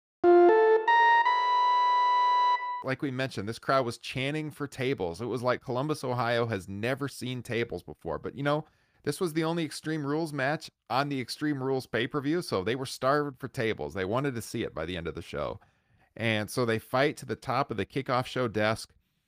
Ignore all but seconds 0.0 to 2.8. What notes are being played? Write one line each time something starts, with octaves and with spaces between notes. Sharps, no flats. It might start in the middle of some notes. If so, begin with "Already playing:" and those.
F4
A4
A#5
B5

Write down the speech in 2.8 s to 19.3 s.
Like we mentioned, this crowd was chanting for tables. It was like Columbus, Ohio has never seen tables before. But you know, this was the only Extreme Rules match on the Extreme Rules pay-per-view, so they were starved for tables. They wanted to see it by the end of the show. And so they fight to the top of the kickoff show desk